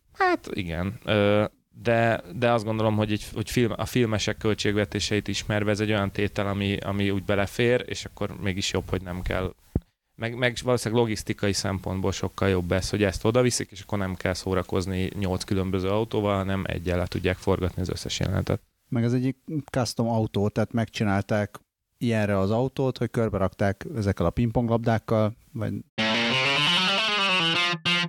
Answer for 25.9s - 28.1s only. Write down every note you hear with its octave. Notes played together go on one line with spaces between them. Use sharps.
A2
A#2
C3
C#3
D3
F3
F#3
G3
A3
G#3
G3
F#3
E3
F3
F3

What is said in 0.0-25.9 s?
Hát igen. Ö, de, de azt gondolom, hogy, egy, hogy film, a filmesek költségvetéseit ismerve ez egy olyan tétel, ami, ami úgy belefér, és akkor mégis jobb, hogy nem kell meg, meg valószínűleg logisztikai szempontból sokkal jobb ez, hogy ezt oda viszik, és akkor nem kell szórakozni nyolc különböző autóval, hanem egyel le tudják forgatni az összes jelenetet. Meg ez egyik custom autó, tehát megcsinálták ilyenre az autót, hogy körbe rakták ezekkel a pingponglabdákkal, vagy